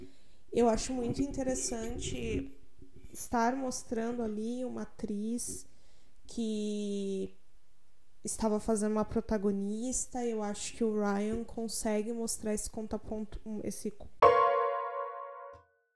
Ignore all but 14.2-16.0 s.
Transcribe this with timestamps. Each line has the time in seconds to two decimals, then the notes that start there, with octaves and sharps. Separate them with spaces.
14.22 A#4 B4 C#5 F5 C6 C#6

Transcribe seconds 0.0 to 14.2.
eu acho muito interessante estar mostrando ali uma atriz que estava fazendo uma protagonista. Eu acho que o Ryan consegue mostrar esse contraponto, esse